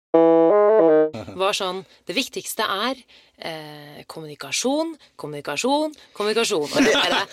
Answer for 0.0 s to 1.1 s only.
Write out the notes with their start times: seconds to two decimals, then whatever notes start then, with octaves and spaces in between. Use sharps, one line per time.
0.14 E3
0.51 G#3
0.69 A3
0.80 E3
0.88 D#3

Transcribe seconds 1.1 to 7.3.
Var sånn Det viktigste er eh, kommunikasjon, kommunikasjon, kommunikasjon. Og, det det.